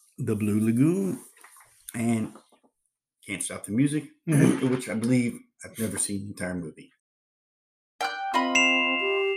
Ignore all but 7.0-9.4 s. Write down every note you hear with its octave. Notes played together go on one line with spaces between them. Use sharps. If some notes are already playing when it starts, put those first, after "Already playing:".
G5 F6 F#6
C4 F4 D#5 B5
C7 E7 F7
G4